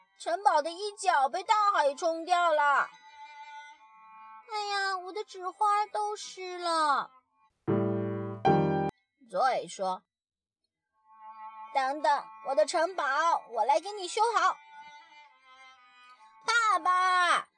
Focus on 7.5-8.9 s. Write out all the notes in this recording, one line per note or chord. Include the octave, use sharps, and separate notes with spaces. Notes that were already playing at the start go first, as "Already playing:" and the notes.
A2 G3
F2 D#3 G3 G5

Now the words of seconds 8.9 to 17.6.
Zoe 说：“等等，我的城堡，我来给你修好。”爸爸，